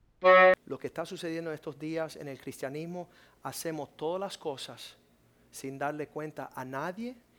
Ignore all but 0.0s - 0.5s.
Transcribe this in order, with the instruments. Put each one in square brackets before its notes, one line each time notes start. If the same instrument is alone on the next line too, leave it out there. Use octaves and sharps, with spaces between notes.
[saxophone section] F#3